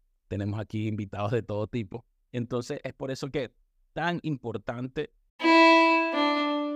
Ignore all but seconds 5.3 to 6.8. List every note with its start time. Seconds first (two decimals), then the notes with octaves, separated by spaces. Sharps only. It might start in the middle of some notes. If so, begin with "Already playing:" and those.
5.41 E4
6.13 D4